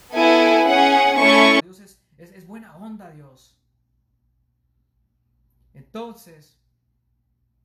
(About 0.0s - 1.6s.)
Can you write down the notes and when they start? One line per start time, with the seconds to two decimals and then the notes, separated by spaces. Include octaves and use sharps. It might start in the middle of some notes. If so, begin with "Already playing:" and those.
0.15 B3 E4 A4 G#5
0.67 C#4 G#4 F#5
1.19 A3 C#4 E4 A4 C#6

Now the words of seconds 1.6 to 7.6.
Dios es, es, buena onda, Dios. Entonces,